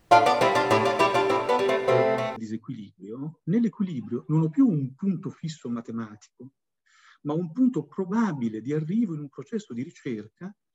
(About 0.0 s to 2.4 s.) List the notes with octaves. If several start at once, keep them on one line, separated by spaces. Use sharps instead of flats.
A2 D4 F4
B3 D4
G3 C4 E4
D4 F4
A2 E4 G4
D4 F4
G3 E4 G4
D4 F4
A2 C4 E4
B3 D4
G3
A3 C4
B2 A3 C4
A3